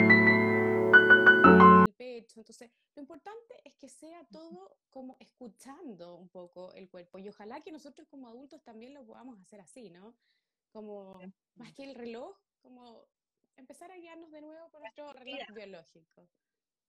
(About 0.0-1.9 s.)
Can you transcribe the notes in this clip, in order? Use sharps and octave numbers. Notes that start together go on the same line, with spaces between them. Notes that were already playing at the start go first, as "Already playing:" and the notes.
Already playing: A2 F#3 A3 C7
B6
B6
F#6
F#6
F#6
F#2 F#3 A3 E6
C6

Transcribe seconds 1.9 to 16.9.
el pecho. Entonces, lo importante es que sea todo como escuchando un poco el cuerpo y ojalá que nosotros como adultos también lo podamos hacer así, ¿no? Como más que el reloj, como empezar a guiarnos de nuevo por nuestro reloj biológico.